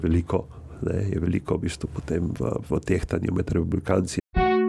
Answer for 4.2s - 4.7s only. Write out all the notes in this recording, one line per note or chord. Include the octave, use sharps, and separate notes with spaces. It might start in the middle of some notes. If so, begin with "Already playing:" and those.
A3 F#4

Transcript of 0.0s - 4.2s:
je veliko ne, je veliko v, bistvu v, v tehtanju med republikanci